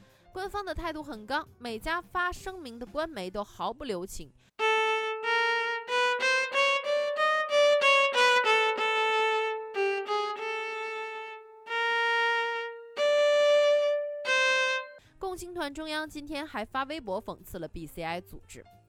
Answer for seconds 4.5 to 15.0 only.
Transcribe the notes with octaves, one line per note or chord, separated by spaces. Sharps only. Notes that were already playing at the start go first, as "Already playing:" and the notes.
A4
A#4
B4
C5
C#5
D5
D#5
D5
C#5
B4
A4
A4
G4
G#4
A4
A#4
D5
C5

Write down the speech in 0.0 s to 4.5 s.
官方的态度很刚，每家发声明的官媒都毫不留情。